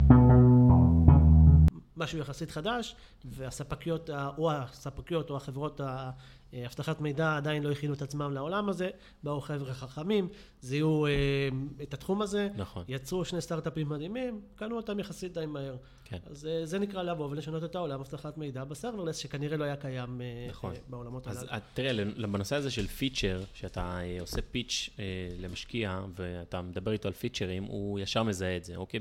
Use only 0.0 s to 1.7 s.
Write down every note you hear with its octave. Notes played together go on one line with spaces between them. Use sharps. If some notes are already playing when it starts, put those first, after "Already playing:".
Already playing: C#2
B2 B3
B2
E2
D#2 C#3 C#4
C#3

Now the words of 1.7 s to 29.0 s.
משהו יחסית חדש, והספקיות, או הספקיות או החברות האבטחת מידע עדיין לא הכינו את עצמם לעולם הזה, באו חבר'ה חכמים, זיהו אה, את התחום הזה, נכון. יצרו שני סטארט-אפים מדהימים, קנו אותם יחסית די מהר. כן. אז אה, זה נקרא לבוא ולשנות את העולם, אבטחת מידע בסרברלס, שכנראה לא היה קיים אה, נכון. אה, בעולמות אז הללו. את- תראה, בנושא הזה של פיצ'ר, שאתה אה, עושה פיץ' אה, למשקיע ואתה מדבר איתו על פיצ'רים, הוא ישר מזהה את זה, אוקיי?